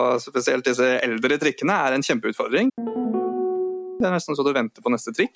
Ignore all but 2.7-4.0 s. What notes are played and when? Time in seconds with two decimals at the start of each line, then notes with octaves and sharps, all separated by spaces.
2.78 A#3
2.87 A4
2.96 B3
3.05 A3
3.14 F#4